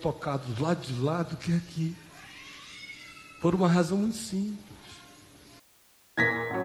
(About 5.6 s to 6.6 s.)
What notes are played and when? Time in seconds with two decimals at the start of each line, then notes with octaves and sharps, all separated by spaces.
6.17 E2 A#2 E3 G#6 A#6 B6
6.50 A1 F#3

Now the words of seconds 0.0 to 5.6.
tocados lá de lá do que aqui. Por uma razão muito simples.